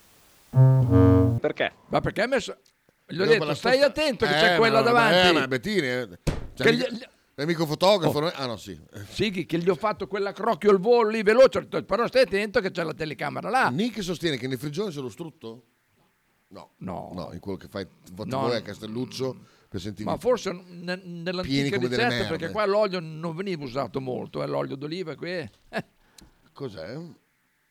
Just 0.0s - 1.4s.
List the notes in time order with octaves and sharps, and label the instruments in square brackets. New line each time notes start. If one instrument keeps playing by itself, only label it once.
[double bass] C3
[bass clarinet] F#2 [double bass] A#2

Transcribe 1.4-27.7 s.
perché. Ma perché ha messo... Gli ho detto, stai sposta- attento che Eh, c'è quella no, davanti. Eh, ma Bettini... eh, cioè, Che gli- L'amico fotografo, Oh. ah no sì. Sì, che, gli ho fatto quella crocchio al volo lì veloce, però stai attento che c'è la telecamera là. Nick sostiene che nel frigione c'è lo strutto? No. No. No, in quello che fai No. a Castelluccio per sentire Ma forse ne- nell'antica ricetta, perché qua l'olio non veniva usato molto, eh, l'olio d'oliva qui. eh. Cos'è?